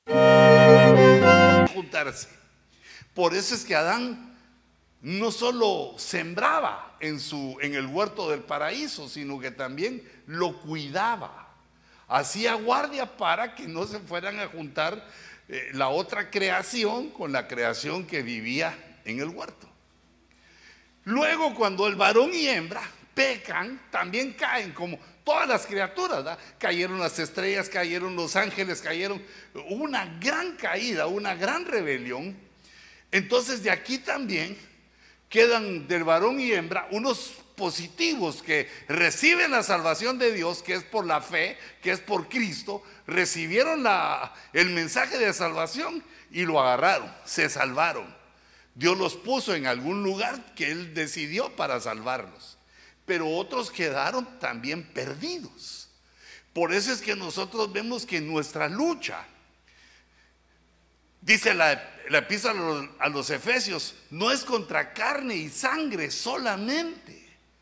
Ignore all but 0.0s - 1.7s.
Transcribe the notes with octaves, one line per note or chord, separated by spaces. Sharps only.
C3 G3 C4 A#4 D#5
G4 C5
G2 F3 C4 C5 F5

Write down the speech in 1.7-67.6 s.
juntarse. Por eso es que Adán no solo sembraba en, su, en el huerto del paraíso, sino que también lo cuidaba. Hacía guardia para que no se fueran a juntar eh, la otra creación con la creación que vivía en el huerto. Luego, cuando el varón y hembra pecan, también caen como todas las criaturas. Cayeron las estrellas, cayeron los ángeles, cayeron una gran caída, una gran rebelión. Entonces, de aquí también quedan del varón y hembra unos positivos que reciben la salvación de Dios, que es por la fe, que es por Cristo, recibieron el mensaje de salvación y lo agarraron, se salvaron. Dios los puso en algún lugar que Él decidió para salvarlos. Pero otros quedaron también perdidos. Por eso es que nosotros vemos que nuestra lucha, dice la, la epístola a los Efesios, no es contra carne y sangre solamente,